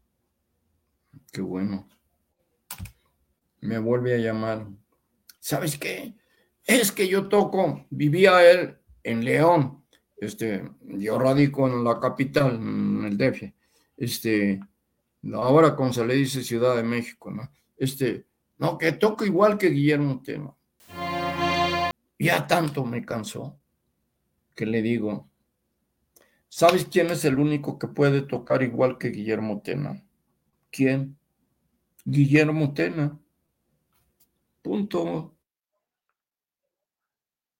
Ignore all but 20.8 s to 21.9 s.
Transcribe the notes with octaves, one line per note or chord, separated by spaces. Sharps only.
F2 D3 F3 C#4 F4
F4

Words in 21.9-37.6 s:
Ya tanto me cansó que le digo, ¿sabes quién es el único que puede tocar igual que Guillermo Tena? ¿Quién? Guillermo Tena. Punto.